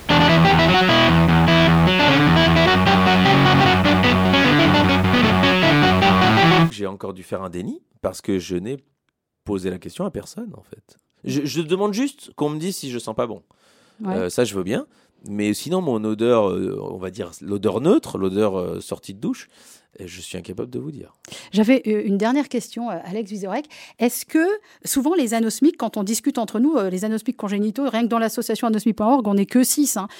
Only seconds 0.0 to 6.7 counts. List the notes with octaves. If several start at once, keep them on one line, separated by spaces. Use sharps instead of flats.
E2 D4
D4
E2 E4
G4
E2
E4
F#3
F#4
B2 E4
E2
E2
E2 E4
E2
F#3
D4
D3 C#4
E2
E4
E2
E4
F#2 F#4
F#2 G4
F#3 F#4
C#3 G4
F#2 F#4
G4
F#2 F#4
F#2 D4
F#2 B3
F#3
C#4
D3 B3
E4
F#2
D4
F#2
C#4
F#2
B3
F#2 A3
F#3 C#4
D3 E4
F#2 F#4
F#2 G4
A2 F#4
G4
E3
F#4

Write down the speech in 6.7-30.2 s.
que j'ai encore dû faire un déni parce que je n'ai posé la question à personne en fait. Je, je demande juste qu'on me dise si je sens pas bon. Ouais. Euh, ça, je veux bien. Mais sinon, mon odeur, euh, on va dire l'odeur neutre, l'odeur euh, sortie de douche, euh, je suis incapable de vous dire. J'avais une dernière question, Alex Vizorek. Est-ce que souvent les anosmiques, quand on discute entre nous, les anosmiques congénitaux, rien que dans l'association anosmie.org, on n'est que 6,